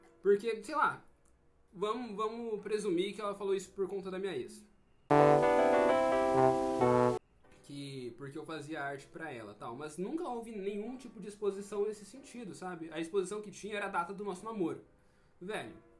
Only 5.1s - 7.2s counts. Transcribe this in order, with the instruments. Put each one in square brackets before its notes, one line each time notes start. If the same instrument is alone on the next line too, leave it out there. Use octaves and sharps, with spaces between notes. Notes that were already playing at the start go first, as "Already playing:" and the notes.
Already playing: [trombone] D3 [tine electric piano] E4 G4
[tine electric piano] B3 D4
B3 D4
C4 E4
D4 F#4
C4 E4
E4 G4
[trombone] C3
[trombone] B2 [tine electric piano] F#4 A4